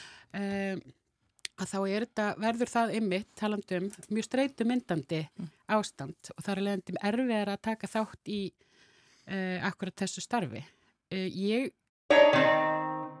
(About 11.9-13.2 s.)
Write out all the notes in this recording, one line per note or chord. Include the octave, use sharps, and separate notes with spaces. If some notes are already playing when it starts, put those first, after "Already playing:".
D4 D#4 C#5
D#3 C4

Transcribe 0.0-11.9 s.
um, að þá þetta, verður það ymmit talandum mjög streytu myndandi mm. ástand og það er leðandi erfiðar að taka þátt í uh, akkurat þessu starfi. Uh, ég